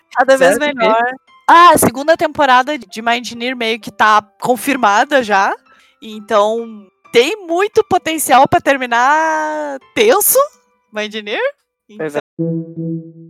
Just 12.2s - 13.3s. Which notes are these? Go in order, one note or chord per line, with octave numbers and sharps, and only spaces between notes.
E3
E3